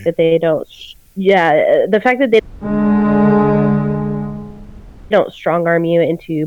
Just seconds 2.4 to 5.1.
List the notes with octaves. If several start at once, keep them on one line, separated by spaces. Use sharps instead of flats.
D3 G#3